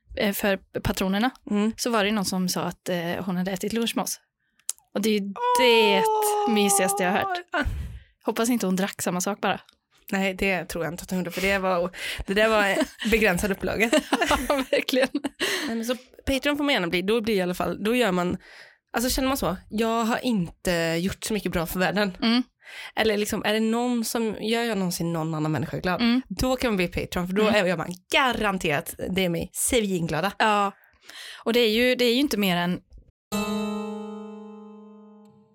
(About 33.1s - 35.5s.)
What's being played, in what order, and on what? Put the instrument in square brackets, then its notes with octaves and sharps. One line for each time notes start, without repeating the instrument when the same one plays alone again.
[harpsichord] G#3 G#4 A4 E5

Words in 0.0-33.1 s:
eh, för patronerna, mm. så var det ju någon som sa att eh, hon hade ätit lunch med oss. Och det är ju det mysigaste jag har hört. Åh. Hoppas inte hon drack samma sak bara. Nej, det tror jag inte att hon gjorde, för det, var, det där var begränsad upplaga. ja, verkligen. Nej, men så Patreon får man gärna bli, då blir i alla fall, då gör man, alltså känner man så, jag har inte gjort så mycket bra för världen. Mm. Eller liksom, är det någon som, gör jag någonsin någon annan människa glad? Mm. Då kan man bli Patreon, för då Mm. är man garanterat, det är mig, svinglada. Ja, och det är, ju, det är ju inte mer än